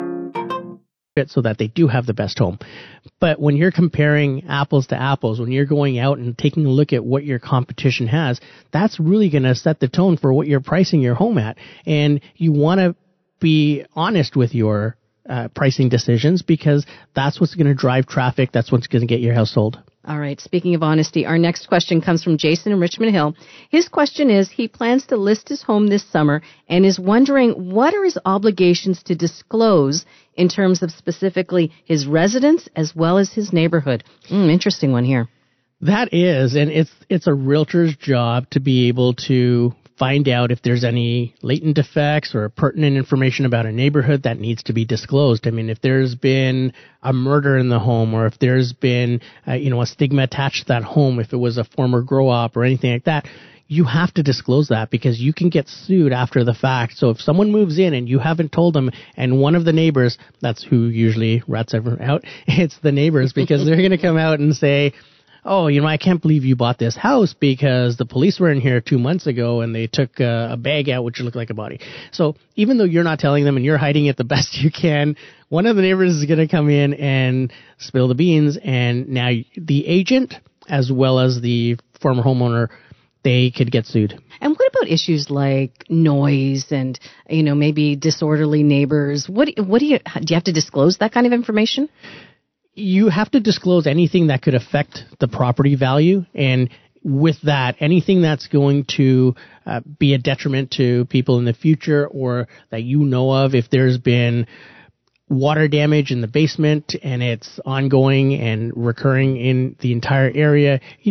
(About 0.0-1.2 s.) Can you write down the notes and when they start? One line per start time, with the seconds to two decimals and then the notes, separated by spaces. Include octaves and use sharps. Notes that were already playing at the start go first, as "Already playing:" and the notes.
Already playing: C#2 C#3 F3
0.35 C2 A#2 F3 A#4
0.50 C5